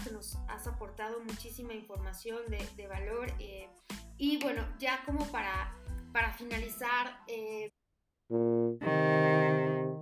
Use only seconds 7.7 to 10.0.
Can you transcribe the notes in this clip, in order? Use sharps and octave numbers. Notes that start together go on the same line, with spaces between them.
A#2
C3 D#3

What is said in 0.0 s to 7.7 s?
que nos has aportado muchísima información de, valor. y bueno, ya como para, para finalizar,